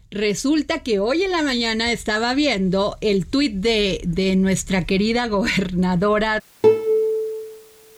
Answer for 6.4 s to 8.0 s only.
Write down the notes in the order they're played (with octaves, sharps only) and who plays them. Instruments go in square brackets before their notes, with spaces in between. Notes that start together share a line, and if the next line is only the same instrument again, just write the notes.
[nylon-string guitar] A4